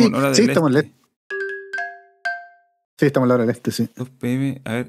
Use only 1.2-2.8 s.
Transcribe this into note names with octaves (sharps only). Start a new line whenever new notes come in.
G4 G#6
G6
G#6
G6
F5 G#6
F5 G6